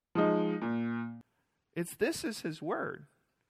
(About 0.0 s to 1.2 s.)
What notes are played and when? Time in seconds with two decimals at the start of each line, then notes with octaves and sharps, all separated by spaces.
0.15 F3 G#3 D#4
0.62 A#2